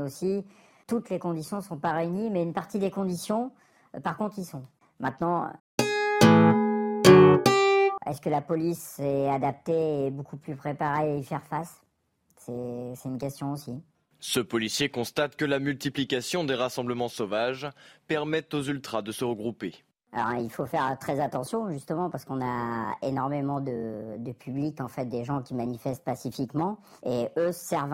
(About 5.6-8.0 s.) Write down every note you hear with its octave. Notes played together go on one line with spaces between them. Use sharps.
G#4
A2 E3
F#2 D3 F#3
G4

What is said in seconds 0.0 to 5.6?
aussi. Toutes les conditions ne sont pas réunies, mais une partie des conditions, euh, par contre, y sont. Maintenant,